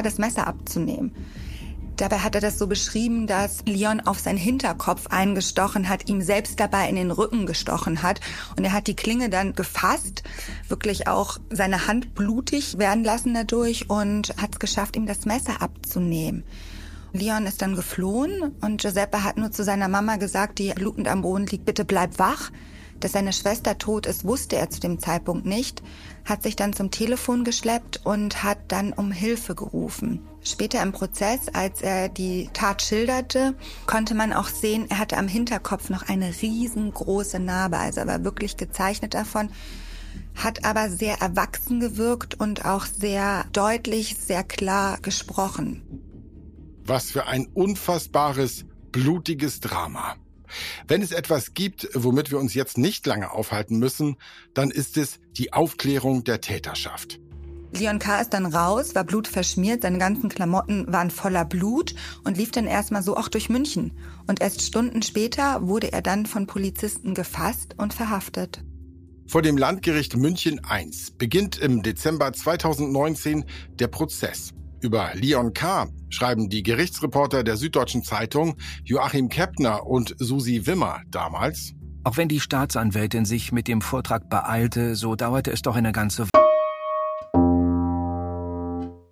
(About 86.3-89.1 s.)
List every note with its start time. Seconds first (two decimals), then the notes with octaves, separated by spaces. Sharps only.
86.34 D#5 C#6
87.34 F2